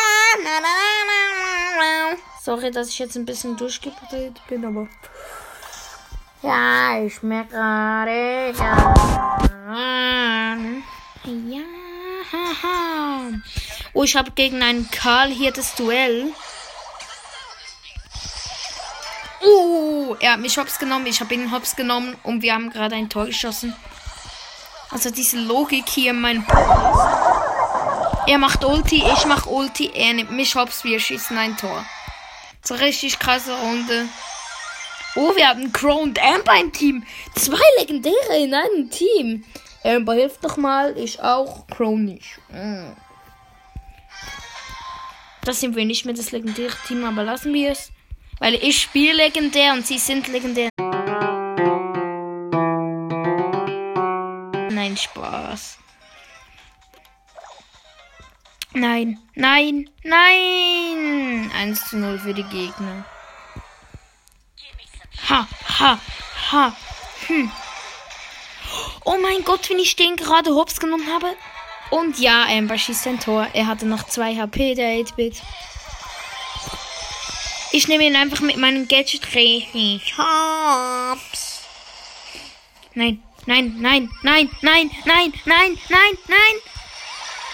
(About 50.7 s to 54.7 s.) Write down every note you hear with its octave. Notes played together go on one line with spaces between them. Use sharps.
F#3
G3
G#3
G3
F3
F#3
F3
E3
E3
F3
F#3
G3
G3
F#3
G3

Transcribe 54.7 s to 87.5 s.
Nein, Spaß. Nein, nein, nein. 1 zu 0 für die Gegner. Ha, ha, ha. Hm. Oh mein Gott, wenn ich den gerade hops genommen habe. Und ja, Amber schießt ein Tor. Er hatte noch 2 HP, der 8-Bit. Ich nehme ihn einfach mit meinem Gadget richtig. Hops. Nein, nein, nein, nein, nein, nein, nein, nein, nein.